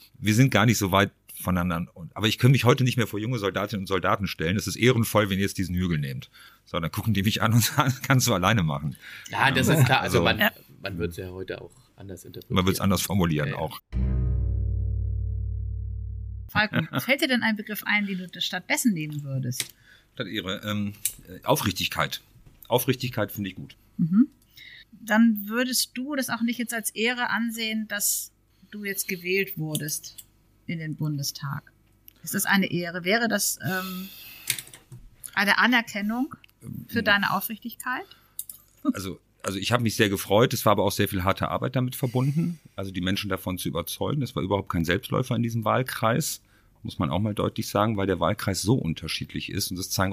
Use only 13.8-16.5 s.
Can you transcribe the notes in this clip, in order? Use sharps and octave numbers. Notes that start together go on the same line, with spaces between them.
B1 G2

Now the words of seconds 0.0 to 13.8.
wir sind gar nicht so weit voneinander. Aber ich könnte mich heute nicht mehr vor junge Soldatinnen und Soldaten stellen. Es ist ehrenvoll, wenn ihr jetzt diesen Hügel nehmt. So, dann gucken die mich an und sagen, kannst du alleine machen. Ja, das ist klar. Also, also man, man wird es ja heute auch anders interpretieren. Man wird es anders formulieren ja, auch.